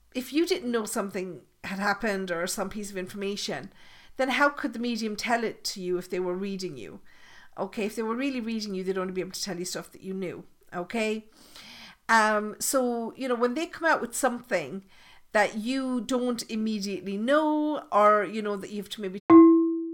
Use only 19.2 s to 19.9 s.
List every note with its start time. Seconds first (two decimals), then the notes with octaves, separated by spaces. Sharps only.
19.30 E4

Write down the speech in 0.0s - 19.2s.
if you didn't know something had happened or some piece of information, then how could the medium tell it to you if they were reading you? Okay, if they were really reading you, they'd only be able to tell you stuff that you knew. Okay, um, so you know when they come out with something that you don't immediately know, or you know that you have to maybe